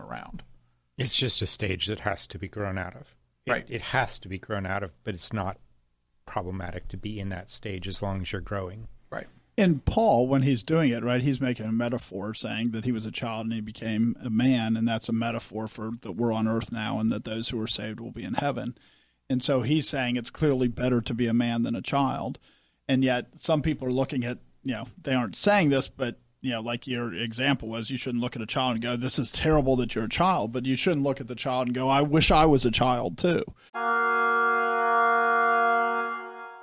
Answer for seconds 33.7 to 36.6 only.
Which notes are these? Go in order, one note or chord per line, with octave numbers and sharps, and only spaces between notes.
A#3 F#4 F5 G#5